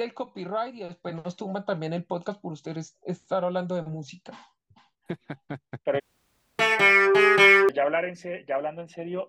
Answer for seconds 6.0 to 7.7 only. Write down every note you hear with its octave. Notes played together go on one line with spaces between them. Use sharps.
A3
G3
G#3
G3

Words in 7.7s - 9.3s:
ya, hablar en se- ya hablando en serio,